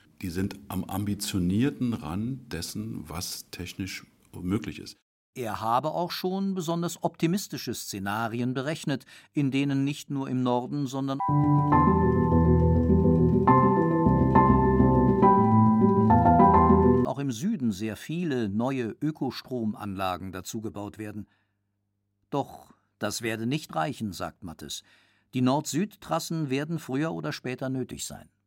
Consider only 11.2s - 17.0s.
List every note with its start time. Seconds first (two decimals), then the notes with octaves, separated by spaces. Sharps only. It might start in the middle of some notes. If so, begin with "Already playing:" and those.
Already playing: G5 B5
11.28 D3
11.43 D3
11.58 D3
11.72 E2 A5 C6
11.87 G3
12.01 B2
12.15 E2
12.31 E2
12.45 B2
12.60 E2
12.75 E2
12.89 G3
13.03 E2
13.18 B2
13.32 G3
13.47 C3 A5 C6
13.62 G3
13.76 E3
13.91 E3
14.06 C2
14.20 C2
14.35 C2 A5 C6
14.49 C2
14.65 G3
14.79 C2
14.94 B2
15.08 G3
15.22 G3 G5 B5
15.37 A2
15.52 A2
15.66 A2
15.81 G3
15.96 A2
16.10 E2 F5 A5
16.25 E2 F5 A5
16.39 G3 G5 B5
16.54 E2 A5 C6
16.69 G3
16.83 B2